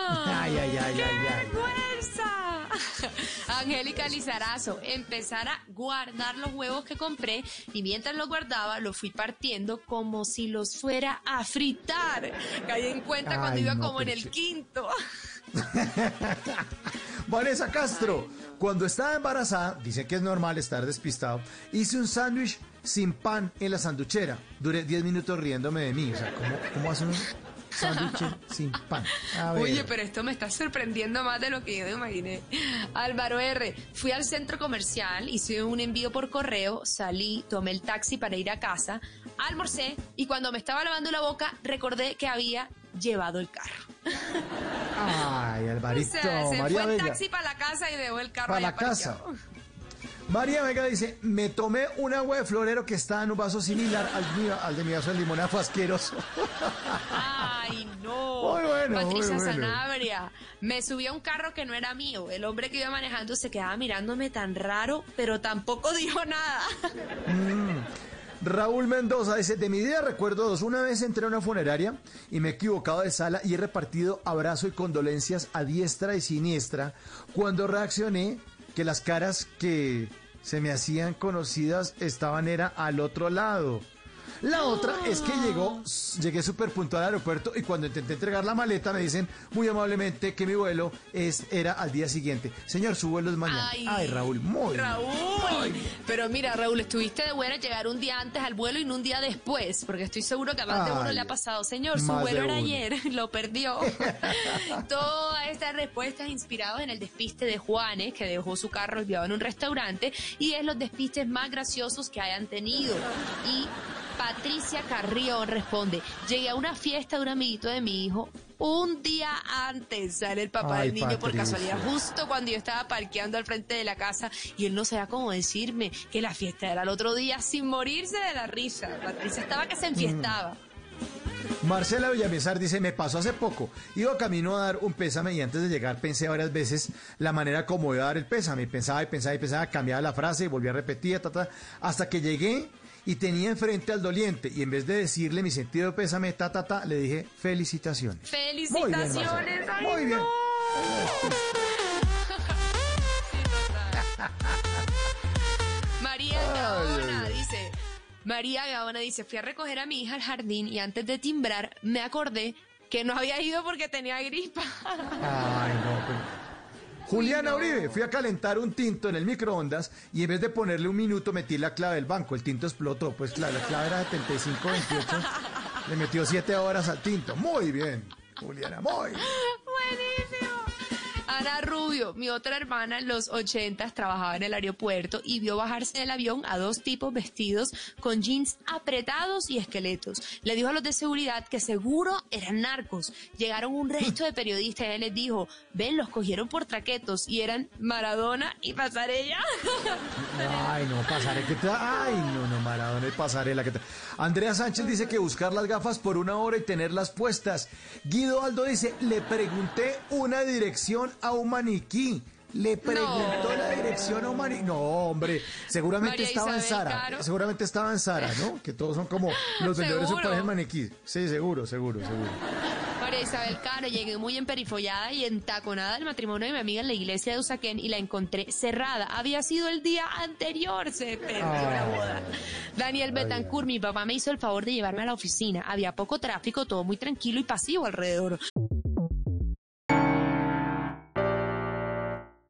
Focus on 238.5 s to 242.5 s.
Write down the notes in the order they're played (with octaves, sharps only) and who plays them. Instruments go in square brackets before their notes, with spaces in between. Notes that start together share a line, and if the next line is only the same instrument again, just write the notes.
[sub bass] A2
D2
D2
E3
F#1
F2
A1
[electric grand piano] C2 D#3 C#4 A5 C#7
A#1 G4 D5